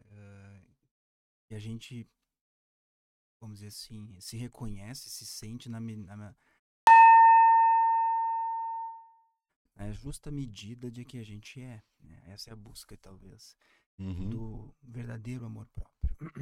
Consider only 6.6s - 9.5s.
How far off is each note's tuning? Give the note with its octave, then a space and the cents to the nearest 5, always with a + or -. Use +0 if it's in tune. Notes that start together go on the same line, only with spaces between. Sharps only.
A#5 -45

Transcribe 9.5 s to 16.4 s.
na justa medida de que a gente é. né? Essa é a busca, talvez Uhum. do verdadeiro amor próprio.